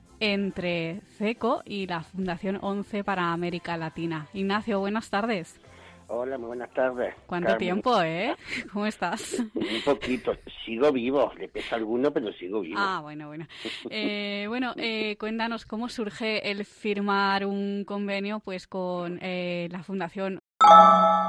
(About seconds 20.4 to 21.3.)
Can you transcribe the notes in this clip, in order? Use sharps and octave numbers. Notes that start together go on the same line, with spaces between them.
E5 G#5 D6 E6